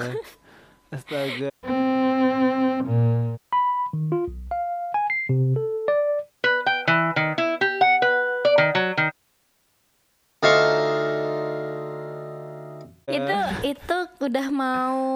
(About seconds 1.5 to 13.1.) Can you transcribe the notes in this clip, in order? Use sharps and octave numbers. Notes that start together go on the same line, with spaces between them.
C4
A#2
B5
D#3
F4
B1
F5
G#5
C7
C3
A4
D5
B4
G5
E3
D#3
E4
G4
F#5
B4
D5
D#3
F#3
D#3
D2 D#4 F4 C5 A5 C#6